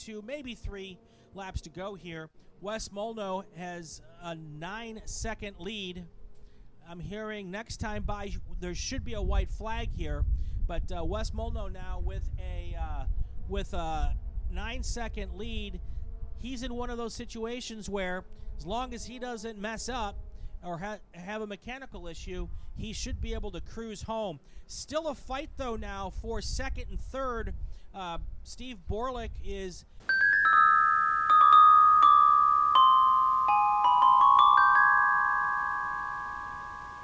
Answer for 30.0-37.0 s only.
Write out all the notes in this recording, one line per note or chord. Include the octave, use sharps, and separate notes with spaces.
G6
G#6
A6
E6
D#6
E6
D#6
D6
D#6
D6
C6
G#5
B5
C6
C#6
D6
G6
G#6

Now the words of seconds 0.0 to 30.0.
two, maybe three laps to go here. Wes Molno has a nine second lead. I'm hearing next time by there should be a white flag here, but uh, Wes Molno now with a uh, with a nine second lead. He's in one of those situations where, as long as he doesn't mess up or ha- have a mechanical issue, he should be able to cruise home. Still a fight, though, now for second and third. Uh, Steve Borlick is.